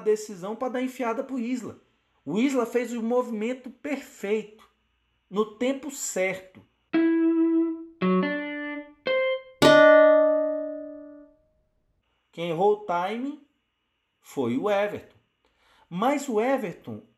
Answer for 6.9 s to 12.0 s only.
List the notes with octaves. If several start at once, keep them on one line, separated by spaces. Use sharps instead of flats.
E4
F#3
D4
C5
D4 D#5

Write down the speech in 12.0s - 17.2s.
Quem errou o timing foi o Everton. Mas o Everton,